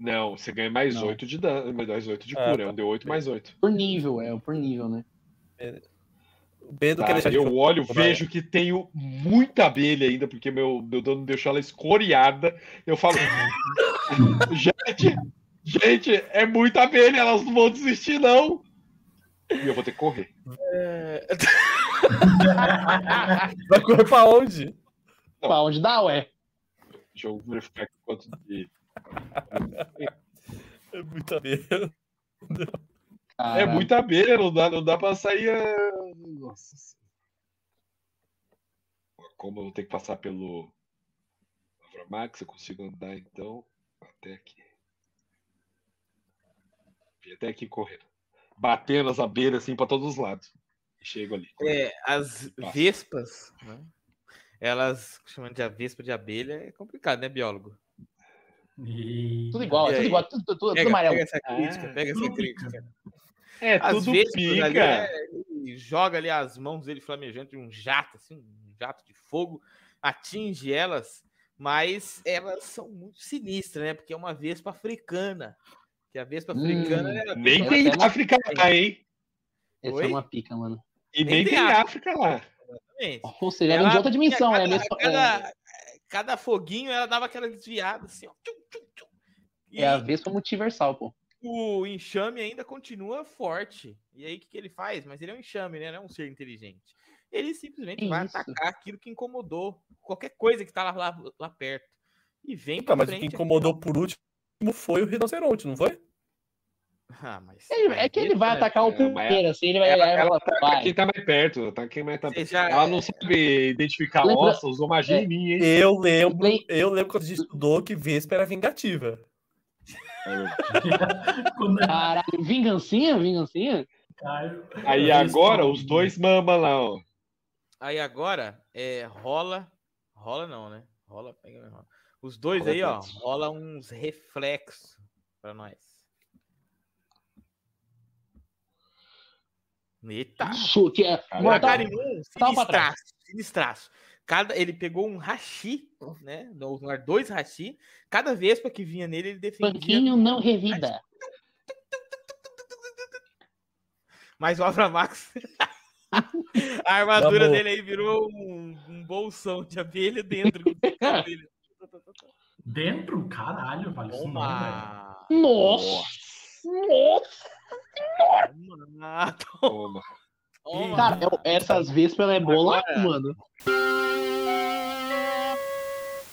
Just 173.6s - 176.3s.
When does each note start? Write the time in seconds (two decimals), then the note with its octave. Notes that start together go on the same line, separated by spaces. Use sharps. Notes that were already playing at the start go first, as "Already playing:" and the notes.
173.67 C4 G4 F6
174.46 F#5
175.10 C#5 B6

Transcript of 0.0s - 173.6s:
Não, você ganha mais Não. 8 de dano, mais 8 de Ah, cura. É tá. um D8 mais 8. Por nível, é, por nível, né? O Pedro Tá, quer deixar de eu olho, Vai. vejo que tenho muita abelha ainda, porque meu, meu dono deixou ela escoriada. Eu falo, gente, gente, é muita abelha, elas não vão desistir, não. E eu vou ter que correr. Vai correr pra onde? Não. Pra onde dá, ué? Deixa eu verificar aqui quanto de. É muita merda. É muita abelha, não dá, não dá pra sair. é, Nossa. Senhora. Como eu vou ter que passar pelo Avramax, eu consigo andar então até aqui. Até aqui correndo. Batendo as abelhas assim pra todos os lados. E chego ali. É, as vespas, né? Elas chamando de a vespa de abelha é complicado, né, biólogo? E... Tudo igual, E é tudo igual, tudo, tudo, tudo Pega, amarelo. pega essa crítica, Ah, pega essa tudo crítica. É, As tudo vespas ali, pica. é, ele joga ali as mãos dele flamejante de um jato, assim, um jato de fogo, atinge elas, mas elas são muito sinistras, né? Porque é uma vespa africana. Que a vespa Hum, africana é Nem tem é África lá, hein? Essa Oi? é uma pica, mano. E Nem nem, tem tem África lá. exatamente. Ou seja, ela vem de outra dimensão, cada, é mesmo. Cada, cada foguinho ela dava aquela desviada, assim, ó. Tchum, tchum, tchum. E É, é a Vespa multiversal, pô. o enxame ainda continua forte. E aí, o que, que ele faz? Mas ele é um enxame, né? Não é um ser inteligente. Ele simplesmente Que vai isso? atacar aquilo que incomodou. Qualquer coisa que tá lá, lá, lá perto. E vem Tá, pra mas o frente. que incomodou por último foi o rinoceronte, não foi? Ah, mas. Ele- é que ele vai atacar o primeiro, assim, ele vai Ela, ela tá vai. quem tá mais perto, tá quem mais tá Você já- Ela não sabe identificar Lembra- ossos, usou magia É. em mim, hein? Eu lembro, Lem- eu lembro quando a gente estudou que Vespa era vingativa. Caralho, vingancinha, vingancinha? Aí agora os dois mama lá, ó. Aí agora, é, rola. Rola não, né? Rola, pega, rola. Os dois Rola aí, ó, rola uns reflexos pra nós. Eita! Chu, que é pra trás. sinistraço, sinistraço. Cada, ele pegou um hashi, né? Dois hashi. Cada vespa que vinha nele, ele defendia. Banquinho não revida. Mas o Avramax. a armadura Vamos. dele aí virou um, um bolsão de abelha dentro. Dentro? Caralho, vale isso não, velho. Toma! Nossa! Nossa! Toma! Toma. Toma! Cara, eu- essas vespas ela é bola, Agora- mano.